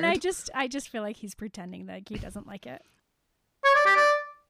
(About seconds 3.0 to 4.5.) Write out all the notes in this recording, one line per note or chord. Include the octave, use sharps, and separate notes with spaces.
C#5
D5
G4
D5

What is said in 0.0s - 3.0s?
And I just I just feel like he's pretending that he doesn't like it.